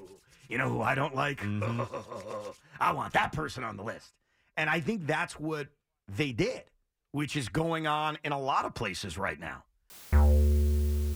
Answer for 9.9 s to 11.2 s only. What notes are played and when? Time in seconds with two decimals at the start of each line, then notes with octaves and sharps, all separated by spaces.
10.13 D2